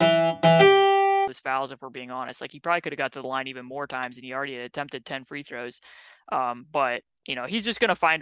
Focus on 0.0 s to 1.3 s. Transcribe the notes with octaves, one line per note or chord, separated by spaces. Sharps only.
E3
E3
G4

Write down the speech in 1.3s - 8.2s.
as fouls if we're being honest. Like he probably could have got to the line even more times, and he already had attempted ten free throws, um, but you know he's just gonna find